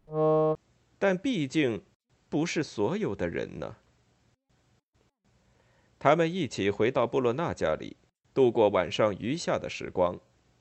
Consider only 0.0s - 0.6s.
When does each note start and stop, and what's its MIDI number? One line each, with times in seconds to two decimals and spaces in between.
0.10 0.52 51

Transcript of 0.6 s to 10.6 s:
但毕竟，不是所有的人呢。他们一起回到布洛纳家里，度过晚上余下的时光。